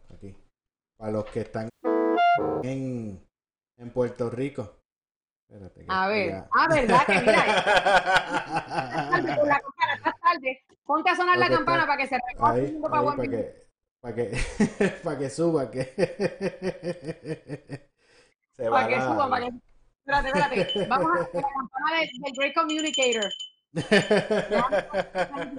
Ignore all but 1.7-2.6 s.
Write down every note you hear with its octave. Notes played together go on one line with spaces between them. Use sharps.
A3 B3 E4
F5
D#2 G#2 D3